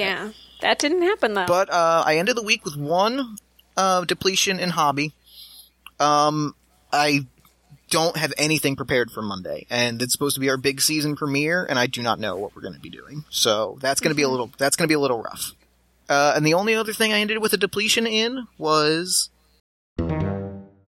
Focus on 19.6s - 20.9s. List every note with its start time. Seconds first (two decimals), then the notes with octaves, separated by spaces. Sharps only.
19.99 E2
20.09 D#3
20.20 G2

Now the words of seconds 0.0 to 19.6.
yeah, that didn't happen though. But uh, I ended the week with one uh, depletion in hobby. Um, I don't have anything prepared for Monday, and it's supposed to be our big season premiere, and I do not know what we're going to be doing. So that's going to be a little that's going to be a little rough. Uh, and the only other thing I ended with a depletion in was